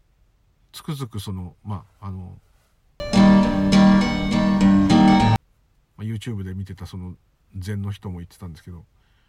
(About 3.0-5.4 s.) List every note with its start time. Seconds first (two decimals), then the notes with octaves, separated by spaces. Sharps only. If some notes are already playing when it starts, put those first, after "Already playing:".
Already playing: D5
3.13 D#3 G3 A#3
3.43 G2
3.72 D#3 G3 A#3
4.01 G2 F#5
4.31 D#3 G3 A#3
4.61 G2
4.90 D#3 G3 A#3
5.08 F#5
5.20 A2 G5